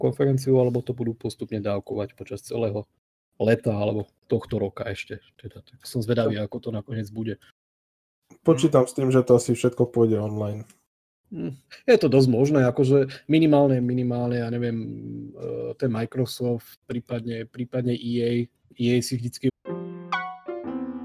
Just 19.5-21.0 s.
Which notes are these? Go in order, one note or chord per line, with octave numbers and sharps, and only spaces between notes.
F3 G3 C5
F#5 B5 C#6
F4 D5
E2 B3 C4